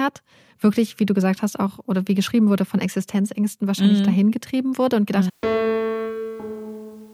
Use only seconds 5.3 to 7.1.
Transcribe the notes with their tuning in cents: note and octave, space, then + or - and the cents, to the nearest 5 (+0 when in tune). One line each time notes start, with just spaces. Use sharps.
A3 +20
A3 -35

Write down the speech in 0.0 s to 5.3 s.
hat, wirklich, wie du gesagt hast, auch oder wie geschrieben wurde, von Existenzängsten wahrscheinlich mhm. dahin getrieben wurde und gedacht mhm.